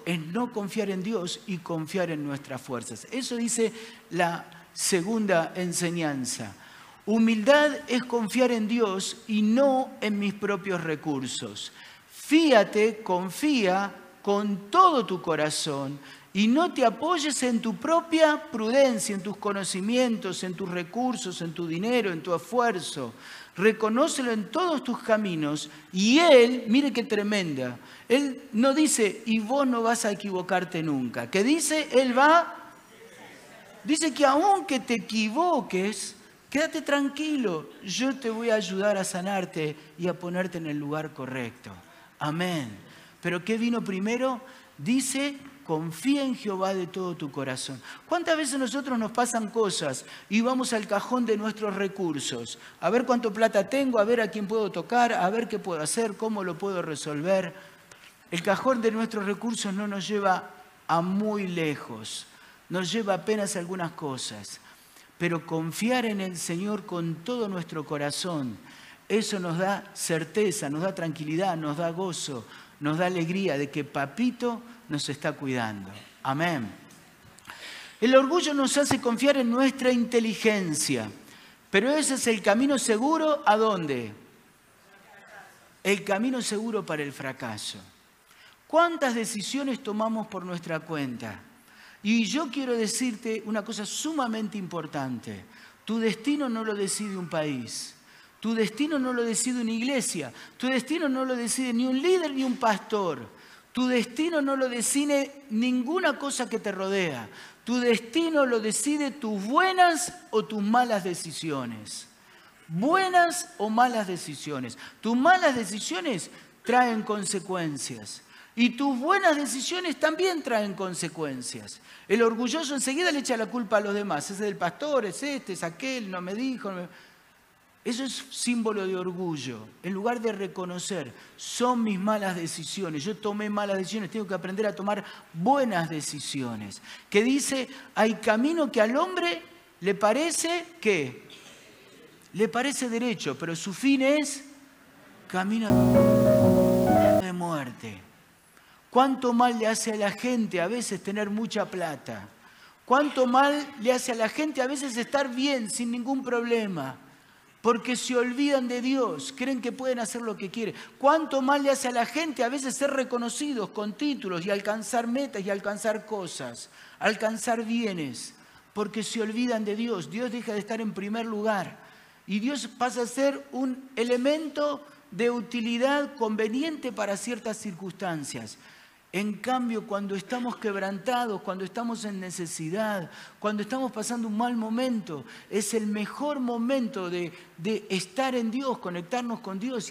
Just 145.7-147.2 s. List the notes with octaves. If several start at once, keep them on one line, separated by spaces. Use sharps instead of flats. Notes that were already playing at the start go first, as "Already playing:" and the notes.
Already playing: C#2 B2 F#3 C#5 D#5
C#2 C#5
D#5
B2 F#3
C#5
G#2 F#5
E5
D#5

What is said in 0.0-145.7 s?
es no confiar en Dios y confiar en nuestras fuerzas. Eso dice la segunda enseñanza. Humildad es confiar en Dios y no en mis propios recursos. Fíate, confía con todo tu corazón y no te apoyes en tu propia prudencia, en tus conocimientos, en tus recursos, en tu dinero, en tu esfuerzo. Reconócelo en todos tus caminos y Él, mire qué tremenda, Él no dice, y vos no vas a equivocarte nunca. ¿Qué dice? Él va, dice que aunque te equivoques, quédate tranquilo, yo te voy a ayudar a sanarte y a ponerte en el lugar correcto. Amén. Pero ¿qué vino primero? Dice confía en Jehová de todo tu corazón. ¿Cuántas veces nosotros nos pasan cosas y vamos al cajón de nuestros recursos? A ver cuánto plata tengo, a ver a quién puedo tocar, a ver qué puedo hacer, cómo lo puedo resolver. El cajón de nuestros recursos no nos lleva a muy lejos, nos lleva apenas algunas cosas. Pero confiar en el Señor con todo nuestro corazón, eso nos da certeza, nos da tranquilidad, nos da gozo, nos da alegría de que papito nos está cuidando. Amén. El orgullo nos hace confiar en nuestra inteligencia, pero ese es el camino seguro a dónde? El camino seguro para el fracaso. ¿Cuántas decisiones tomamos por nuestra cuenta? Y yo quiero decirte una cosa sumamente importante. Tu destino no lo decide un país. Tu destino no lo decide una iglesia. Tu destino no lo decide ni un líder ni un pastor. Tu destino no lo decide ninguna cosa que te rodea. Tu destino lo decide tus buenas o tus malas decisiones. Buenas o malas decisiones. Tus malas decisiones traen consecuencias. Y tus buenas decisiones también traen consecuencias. El orgulloso enseguida le echa la culpa a los demás. Es el pastor, es este, es aquel, no me dijo. Eso es símbolo de orgullo. En lugar de reconocer, son mis malas decisiones, yo tomé malas decisiones, tengo que aprender a tomar buenas decisiones. Que dice, hay camino que al hombre le parece que le parece derecho, pero su fin es camino